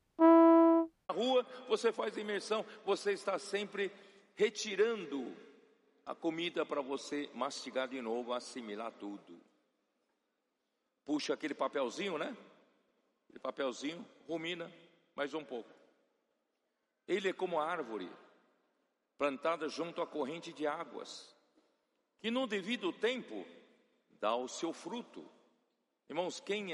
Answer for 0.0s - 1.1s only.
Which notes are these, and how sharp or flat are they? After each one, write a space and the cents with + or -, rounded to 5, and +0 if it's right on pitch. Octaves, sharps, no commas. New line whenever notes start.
E4 +5